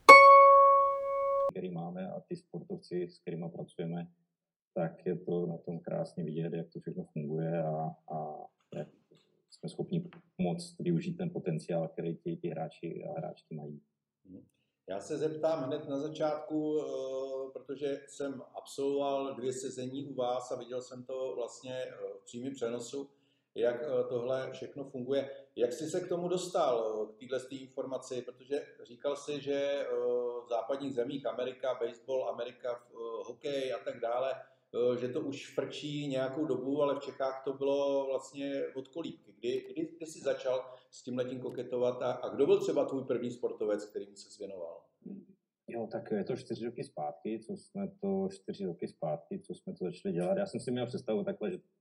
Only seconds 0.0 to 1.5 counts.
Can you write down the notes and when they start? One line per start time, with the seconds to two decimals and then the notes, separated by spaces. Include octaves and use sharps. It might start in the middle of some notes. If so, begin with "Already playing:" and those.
0.09 C#5 C#6